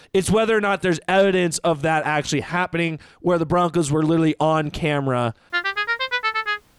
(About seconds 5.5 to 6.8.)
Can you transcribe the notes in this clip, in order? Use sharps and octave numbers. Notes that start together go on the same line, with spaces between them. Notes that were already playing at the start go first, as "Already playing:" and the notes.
F4
G4
G#4
A#4
C5
B4
A4
A4
G#4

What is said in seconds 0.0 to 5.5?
It's whether or not there's evidence of that actually happening where the Broncos were literally on camera